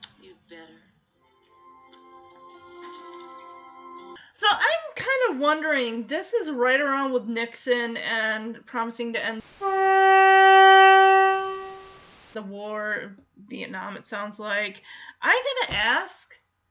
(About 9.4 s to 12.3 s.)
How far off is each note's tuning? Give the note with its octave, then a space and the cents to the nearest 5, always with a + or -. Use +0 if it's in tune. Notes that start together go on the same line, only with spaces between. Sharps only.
G4 -35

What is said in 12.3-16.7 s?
the war, Vietnam, it sounds like. I gotta ask,